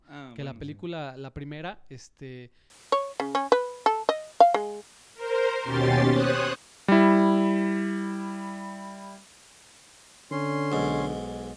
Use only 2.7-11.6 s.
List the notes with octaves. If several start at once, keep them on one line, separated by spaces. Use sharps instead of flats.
C#5
C#3
C#4
B4
A4
D#5
F5
G#3
A#4 C5
D#2 B2 C#4 G4 C6 A6
C5 C#5 D#6 F#6
G3 E4
D3 C#4 C6
B1 G#2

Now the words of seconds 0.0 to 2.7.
ah, que la película, la primera, este,